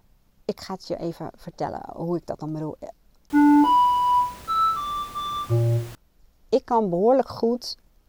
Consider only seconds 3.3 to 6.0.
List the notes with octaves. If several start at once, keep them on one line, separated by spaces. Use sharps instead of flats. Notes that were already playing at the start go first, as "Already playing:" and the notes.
D4
B5
E6
D6
D6
A#2